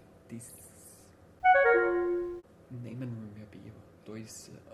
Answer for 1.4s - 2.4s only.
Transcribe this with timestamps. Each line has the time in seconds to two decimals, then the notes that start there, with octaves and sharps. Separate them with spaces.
1.45 F#5
1.54 C#5
1.64 A#4
1.74 F4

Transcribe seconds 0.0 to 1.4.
das